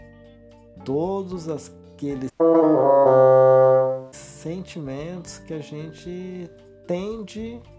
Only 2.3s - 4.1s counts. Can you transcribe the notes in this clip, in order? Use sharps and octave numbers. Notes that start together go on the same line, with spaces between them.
E3
E3
D#3
C3
C#3
C3